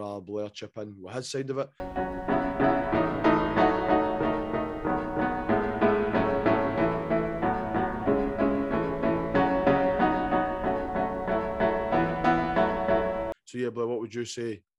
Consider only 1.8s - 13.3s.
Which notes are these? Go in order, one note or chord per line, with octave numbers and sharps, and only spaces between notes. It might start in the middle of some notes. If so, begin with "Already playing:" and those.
Already playing: F#3 C#4 F#4
F#3 C#4 F#4
C#3 F#3 B3 E4
C#3 F#3 B3 E4
A2 E3 A3 D#4
A2 E3 A3 D#4
F#3 A3 D#4 F#4
F#3 A3 D#4 F#4
D#3 A3 D#4
D#3 A3 D#4
D#3 F#3 B3
D#3 F#3 B3
A2 G#3 B3 E4
A2 G#3 B3 E4
A2 F#3 A3 C#4 E4
A2 F#3 A3 C#4 E4
E3 A3 E4
E3 A3 E4
A2 F#3 B3 F#4
A2 F#3 B3 F#4
C#3 G#3 C#4 E4
C#3 G#3 C#4 E4
E3 A3 C#4
E3 A3 C#4
C#3 F#3 C#4 F#4
C#3 F#3 C#4 F#4
F#3 B3 D#4 F#4
F#3 B3 D#4 F#4
F#3 A3 C#4 F#4
F#3 A3 C#4 F#4
F#3 A3 E4
F#3 A3 E4
E3 B3 E4
E3 B3 E4
F#3 A3 E4
F#3 A3 E4